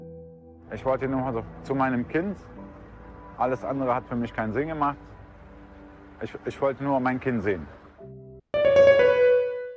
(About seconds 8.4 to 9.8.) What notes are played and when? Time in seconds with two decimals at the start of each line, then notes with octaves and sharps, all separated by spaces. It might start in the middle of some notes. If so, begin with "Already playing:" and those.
8.54 D5
8.65 C#5
8.76 C#5
8.87 C#5
8.99 B4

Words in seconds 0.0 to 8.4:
Ich wollte nur also zu meinem Kind. Alles andere hat für mich keinen Sinn gemacht. Ich, ich wollte nur mein Kind sehen.